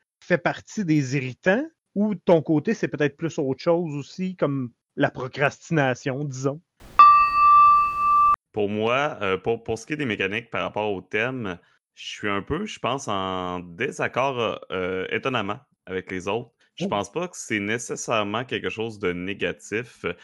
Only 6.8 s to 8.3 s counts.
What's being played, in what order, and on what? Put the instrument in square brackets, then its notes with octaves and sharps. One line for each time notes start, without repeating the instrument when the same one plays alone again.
[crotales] D6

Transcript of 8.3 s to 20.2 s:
Pour moi, euh, pour, pour ce qui est des mécaniques par rapport au thème, je suis un peu, je pense, en désaccord euh, étonnamment avec les autres. Je Oh. pense pas que c'est nécessairement quelque chose de négatif.